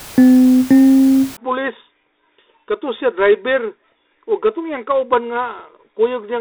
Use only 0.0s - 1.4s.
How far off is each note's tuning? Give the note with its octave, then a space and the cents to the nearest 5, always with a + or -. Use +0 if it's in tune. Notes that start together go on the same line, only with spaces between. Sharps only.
C4 -45
C4 +35